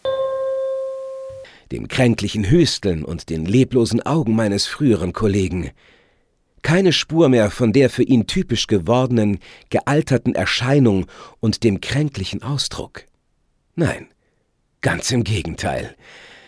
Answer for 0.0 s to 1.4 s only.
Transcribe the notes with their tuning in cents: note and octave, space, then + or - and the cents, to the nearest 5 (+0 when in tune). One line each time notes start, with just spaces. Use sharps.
C5 +25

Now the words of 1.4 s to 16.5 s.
dem kränklichen Hüsteln und den leblosen Augen meines früheren Kollegen. Keine Spur mehr von der für ihn typisch gewordenen, gealterten Erscheinung und dem kränklichen Ausdruck. Nein, Ganz im Gegenteil.